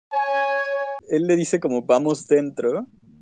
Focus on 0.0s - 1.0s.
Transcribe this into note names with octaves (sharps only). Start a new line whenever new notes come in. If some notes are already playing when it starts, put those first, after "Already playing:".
C#5 G#5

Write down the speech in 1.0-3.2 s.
él le dice como vamos dentro,